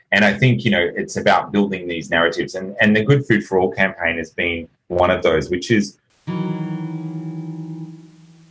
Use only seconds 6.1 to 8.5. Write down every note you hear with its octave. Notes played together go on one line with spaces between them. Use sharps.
D#3 E3 F#3